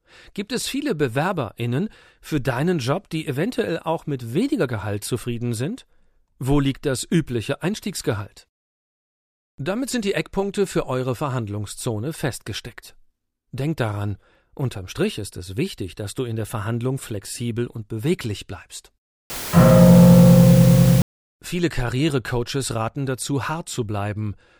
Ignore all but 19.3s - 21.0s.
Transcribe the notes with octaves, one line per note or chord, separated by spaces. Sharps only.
A#1 C3 E3 F3 G#3